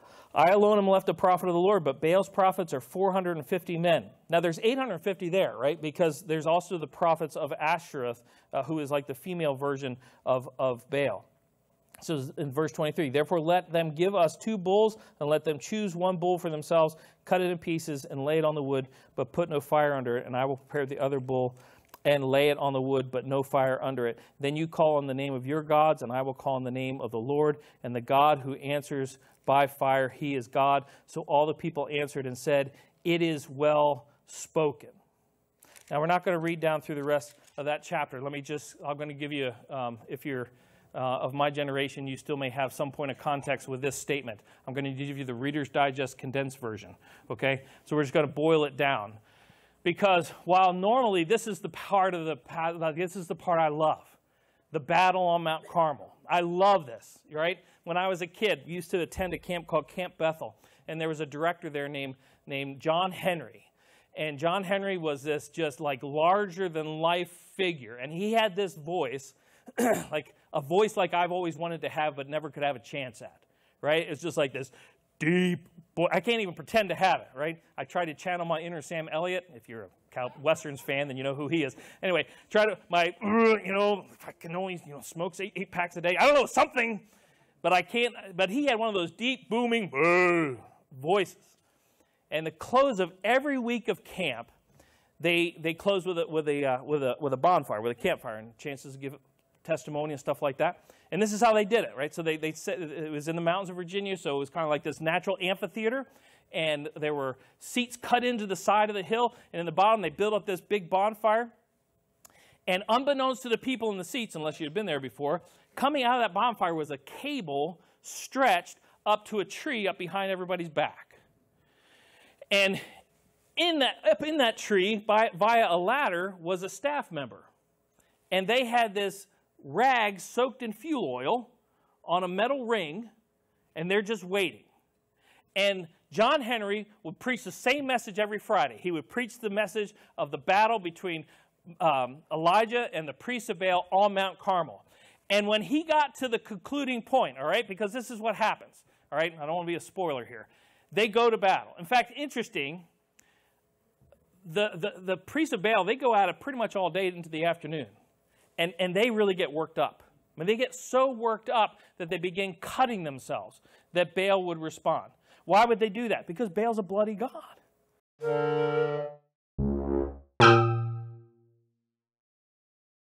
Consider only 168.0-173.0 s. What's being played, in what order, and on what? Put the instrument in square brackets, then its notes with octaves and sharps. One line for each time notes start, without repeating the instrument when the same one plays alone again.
[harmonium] D3 [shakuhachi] A#4
[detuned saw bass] C#2
[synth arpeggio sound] A#2 G5 D#6 E6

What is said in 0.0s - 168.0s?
I alone am left a prophet of the Lord, but Baal's prophets are 450 men. Now, there's 850 there, right? Because there's also the prophets of Asherah, uh, who is like the female version of, of Baal. So in verse 23, therefore let them give us two bulls and let them choose one bull for themselves, cut it in pieces and lay it on the wood, but put no fire under it, and I will prepare the other bull and lay it on the wood, but no fire under it. Then you call on the name of your gods, and I will call on the name of the Lord, and the God who answers by fire, he is God. So all the people answered and said, It is well spoken. Now we're not going to read down through the rest of that chapter. Let me just, I'm going to give you, um, if you're uh, of my generation, you still may have some point of context with this statement. I'm going to give you the Reader's Digest condensed version. Okay? So we're just going to boil it down. Because while normally this is the part of the this is the part I love, the battle on Mount Carmel. I love this, right? When I was a kid, used to attend a camp called Camp Bethel, and there was a director there named named John Henry. And John Henry was this just like larger than life figure, and he had this voice like a voice like I've always wanted to have but never could have a chance at, right? It's just like this deep boy. I can't even pretend to have it, right? I try to channel my inner Sam Elliott. If you're a Cal- Westerns fan, then you know who he is. Anyway, try to, my, you know, I can only, you know, smokes eight, eight packs a day. I don't know, something. But I can't, but he had one of those deep, booming voices. And the close of every week of camp, they, they close with a, with, a, uh, with, a, with a bonfire, with a campfire, and chances to give testimony and stuff like that. And this is how they did it, right? So they, they said it was in the mountains of Virginia, so it was kind of like this natural amphitheater. And there were seats cut into the side of the hill, and in the bottom they built up this big bonfire. And unbeknownst to the people in the seats, unless you'd been there before, coming out of that bonfire was a cable stretched up to a tree up behind everybody's back. And in that, up in that tree, by, via a ladder, was a staff member. And they had this rags soaked in fuel oil on a metal ring, and they're just waiting. And John Henry would preach the same message every Friday. He would preach the message of the battle between um, Elijah and the priests of Baal on Mount Carmel. And when he got to the concluding point, all right, because this is what happens, all right, I don't want to be a spoiler here. They go to battle. In fact, interesting, the, the, the priests of Baal, they go at it pretty much all day into the afternoon and, and they really get worked up. I mean, they get so worked up that they begin cutting themselves, that Baal would respond. Why would they do that? Because Baal's a bloody god.